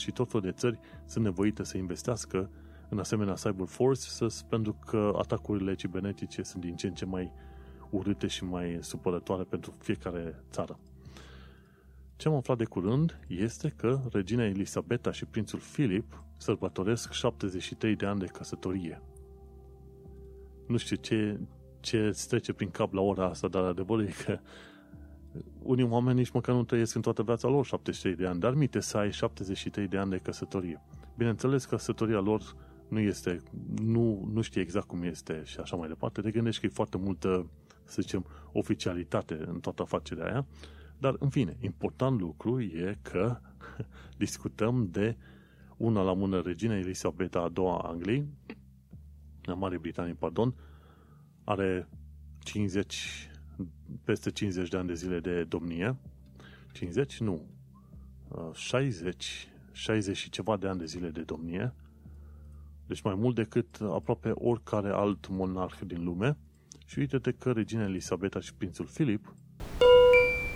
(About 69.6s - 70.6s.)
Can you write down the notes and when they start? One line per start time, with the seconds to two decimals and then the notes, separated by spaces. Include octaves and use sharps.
69.81 B4
70.13 D7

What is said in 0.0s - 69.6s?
și tot felul de țări sunt nevoite să investească în asemenea Cyber Force pentru că atacurile cibernetice sunt din ce în ce mai urâte și mai supărătoare pentru fiecare țară. Ce am aflat de curând este că regina Elisabeta și prințul Philip sărbătoresc 73 de ani de căsătorie nu știu ce, ce îți trece prin cap la ora asta, dar adevărul e că unii oameni nici măcar nu trăiesc în toată viața lor 73 de ani, dar mite să ai 73 de ani de căsătorie. Bineînțeles, căsătoria lor nu este, nu, nu știe exact cum este și așa mai departe. Te gândești că e foarte multă, să zicem, oficialitate în toată afacerea aia, dar, în fine, important lucru e că discutăm de una la mână regina Elisabeta a doua Angliei, a Marii Britanii, pardon, are 50, peste 50 de ani de zile de domnie. 50? Nu. 60, uh, 60 și ceva de ani de zile de domnie. Deci mai mult decât aproape oricare alt monarh din lume. Și uite-te că regina Elisabeta și prințul Filip